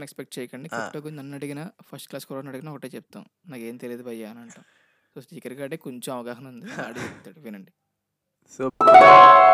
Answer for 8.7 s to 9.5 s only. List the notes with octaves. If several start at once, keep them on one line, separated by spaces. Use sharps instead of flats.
E6
E5
F#5
C#5
C6